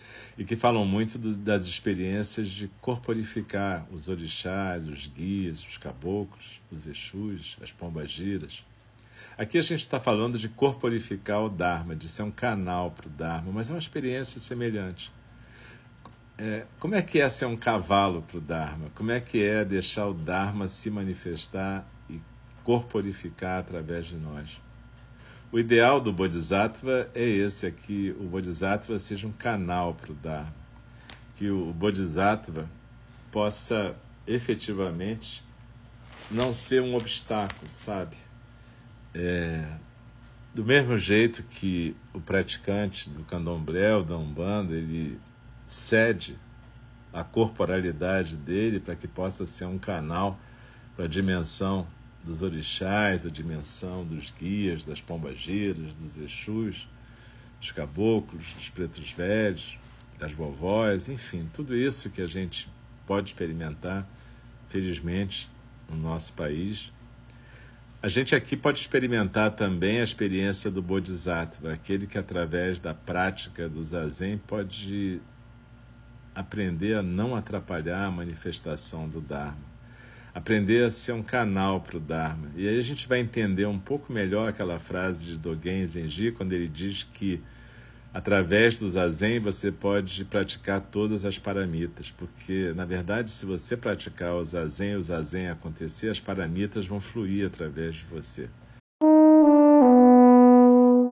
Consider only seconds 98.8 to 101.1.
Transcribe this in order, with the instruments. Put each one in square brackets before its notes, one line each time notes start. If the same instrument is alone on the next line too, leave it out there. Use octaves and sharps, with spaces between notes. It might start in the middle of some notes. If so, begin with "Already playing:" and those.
[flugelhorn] D#4
D4
B3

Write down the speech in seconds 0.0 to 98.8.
e que falam muito do, das experiências de corporificar os orixás, os guias, os caboclos, os exus, as pombagiras. Aqui a gente está falando de corporificar o Dharma, de ser um canal para o Dharma, mas é uma experiência semelhante. É, como é que é ser um cavalo para o Dharma? Como é que é deixar o Dharma se manifestar e corporificar através de nós? O ideal do Bodhisattva é esse, é que o Bodhisattva seja um canal para o Dharma, que o Bodhisattva possa efetivamente não ser um obstáculo, sabe? É, do mesmo jeito que o praticante do candomblé ou da umbanda, ele cede a corporalidade dele para que possa ser um canal para a dimensão dos orixás, a dimensão dos guias, das pombagiras, dos exus, dos caboclos, dos pretos velhos, das vovós, enfim, tudo isso que a gente pode experimentar, felizmente, no nosso país, a gente aqui pode experimentar também a experiência do Bodhisattva, aquele que através da prática do Zazen pode aprender a não atrapalhar a manifestação do Dharma, aprender a ser um canal para o Dharma. E aí a gente vai entender um pouco melhor aquela frase de Dogen Zenji, quando ele diz que Através do zazen você pode praticar todas as paramitas, porque na verdade, se você praticar o zazen, o zazen acontecer, as paramitas vão fluir através de você.